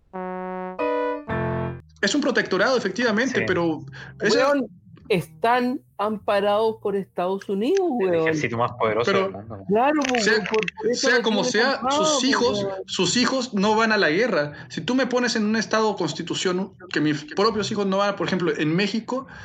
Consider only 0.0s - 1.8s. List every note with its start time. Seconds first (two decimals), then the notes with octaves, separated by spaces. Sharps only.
0.14 F#3
0.79 D4 B4 D#5 D#7
1.28 F1 F2 A3 A6